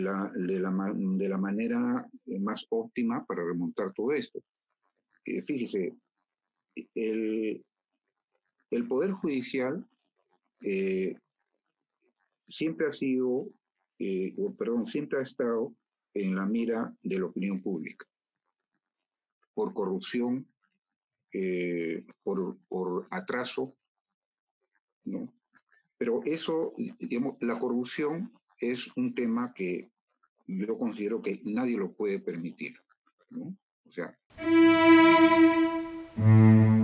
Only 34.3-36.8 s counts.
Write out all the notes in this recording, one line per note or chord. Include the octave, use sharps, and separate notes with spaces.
E4
A2